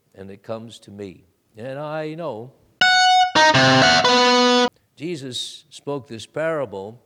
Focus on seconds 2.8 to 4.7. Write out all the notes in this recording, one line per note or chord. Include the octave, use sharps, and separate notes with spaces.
F#5
D#4
C3
E5 F#5
B3 B4